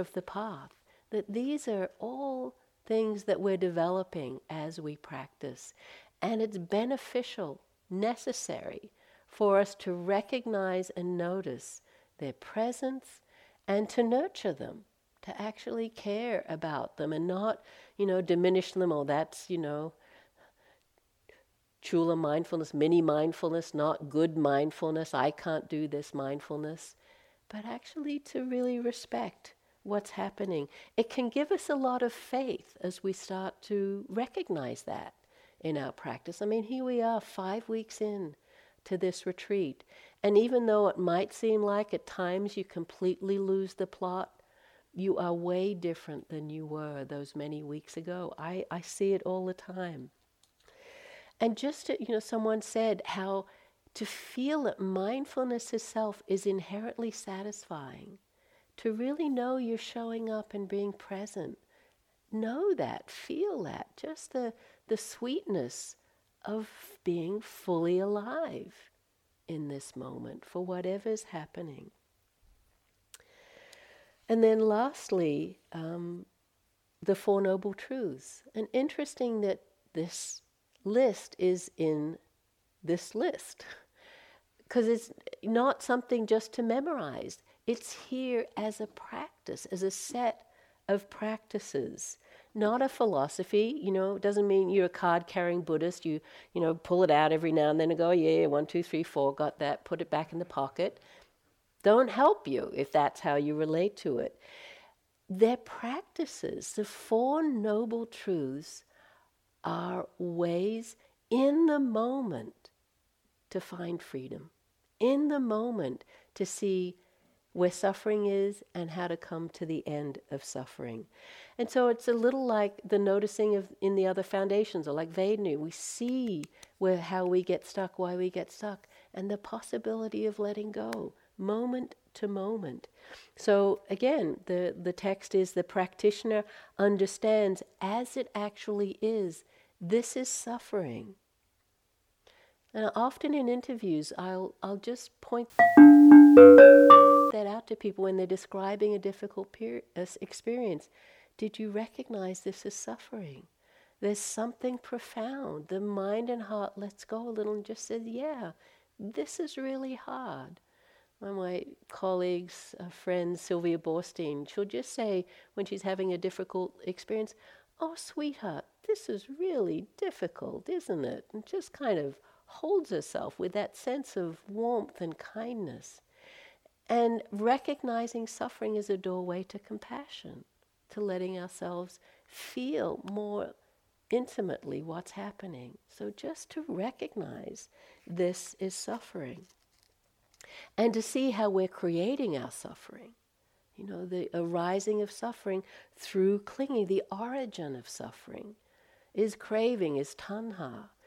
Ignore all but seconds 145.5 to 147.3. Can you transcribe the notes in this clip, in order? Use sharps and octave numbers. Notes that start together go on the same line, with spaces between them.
F5
D4
D4
B4
C#5
D6